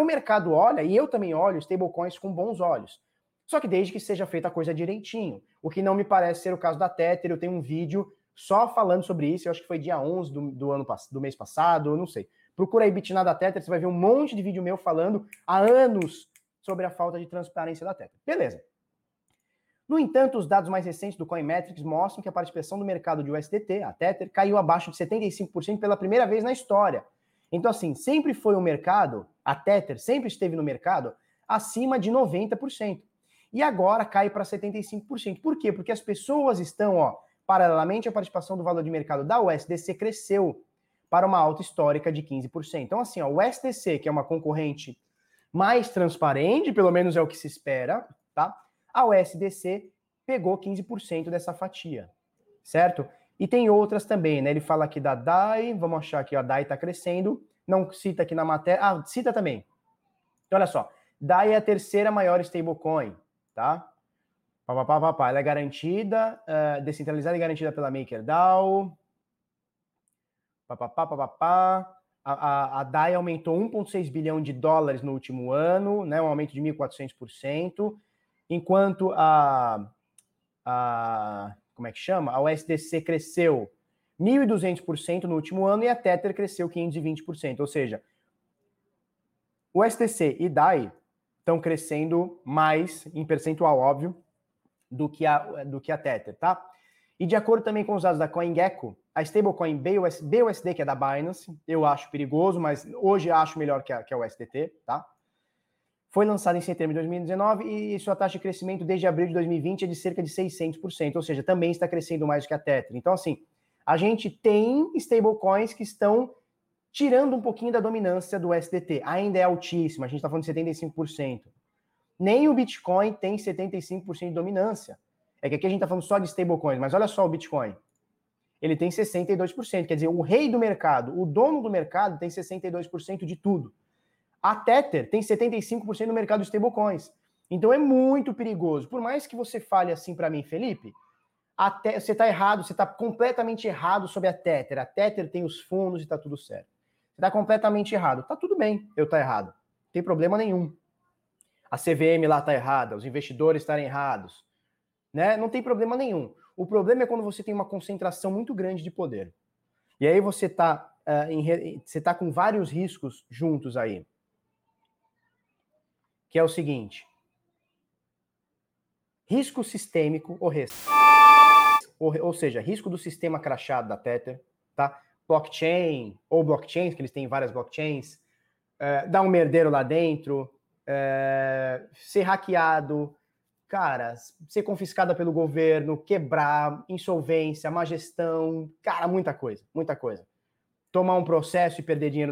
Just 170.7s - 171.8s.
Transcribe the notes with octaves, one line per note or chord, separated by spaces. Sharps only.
A5 D6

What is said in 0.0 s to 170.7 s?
o mercado olha, e eu também olho stablecoins com bons olhos. Só que desde que seja feita a coisa direitinho. O que não me parece ser o caso da Tether. Eu tenho um vídeo só falando sobre isso. Eu acho que foi dia 11 do, do ano do mês passado, eu não sei. Procura aí Bitnada Tether, você vai ver um monte de vídeo meu falando há anos sobre a falta de transparência da Tether. Beleza. No entanto, os dados mais recentes do Coinmetrics mostram que a participação do mercado de USDT, a Tether, caiu abaixo de 75% pela primeira vez na história. Então, assim, sempre foi o um mercado, a Tether sempre esteve no mercado acima de 90%. E agora cai para 75%. Por quê? Porque as pessoas estão, ó, paralelamente a participação do valor de mercado da USDC cresceu para uma alta histórica de 15%. Então, assim, ó, o USDC, que é uma concorrente mais transparente, pelo menos é o que se espera, tá? A USDC pegou 15% dessa fatia, certo? E tem outras também, né? Ele fala aqui da DAI, vamos achar que a DAI está crescendo, não cita aqui na matéria, ah, cita também. Então, olha só, DAI é a terceira maior stablecoin, tá? Pá, pá, pá, pá, Ela é garantida, uh, descentralizada e garantida pela MakerDAO. Pá, pá, pá, pá, pá, A, a, a DAI aumentou 1,6 bilhão de dólares no último ano, né, um aumento de 1.400%, enquanto a, a como é que chama? A USDC cresceu 1.200% no último ano e a Tether cresceu 520%. Ou seja, o STC e DAI estão crescendo mais em percentual, óbvio, do que a, do que a Tether, tá? E de acordo também com os dados da CoinGecko, a stablecoin BUS, BUSD, que é da Binance, eu acho perigoso, mas hoje acho melhor que a, que a USDT, tá? Foi lançada em setembro de 2019 e sua taxa de crescimento desde abril de 2020 é de cerca de 600%, ou seja, também está crescendo mais do que a Tether. Então, assim, a gente tem stablecoins que estão tirando um pouquinho da dominância do SDT. Ainda é altíssima, a gente está falando de 75%. Nem o Bitcoin tem 75% de dominância. É que aqui a gente está falando só de stablecoins, mas olha só o Bitcoin. Ele tem 62%, quer dizer, o rei do mercado, o dono do mercado tem 62% de tudo. A Tether tem 75% no mercado de stablecoins. Então é muito perigoso. Por mais que você fale assim para mim, Felipe, você está errado, você está completamente errado sobre a Tether. A Tether tem os fundos e está tudo certo. Está completamente errado. Tá tudo bem, eu tá errado. Não tem problema nenhum. A CVM lá tá errada, os investidores estarem errados. Né? Não tem problema nenhum. O problema é quando você tem uma concentração muito grande de poder. E aí você está uh, em... você tá com vários riscos juntos aí que é o seguinte: risco sistêmico, ou,